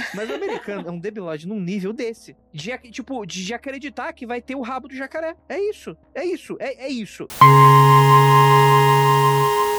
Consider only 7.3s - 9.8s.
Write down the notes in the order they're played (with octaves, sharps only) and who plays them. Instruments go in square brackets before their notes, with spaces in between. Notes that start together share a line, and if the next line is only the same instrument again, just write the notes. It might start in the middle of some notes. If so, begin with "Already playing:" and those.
[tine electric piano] C#3 [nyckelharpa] G#4 A#5 [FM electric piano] C6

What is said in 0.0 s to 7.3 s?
Mas o americano é um debilóide num nível desse. De, tipo, de, acreditar que vai ter o rabo do jacaré. É isso. É isso. É, é isso.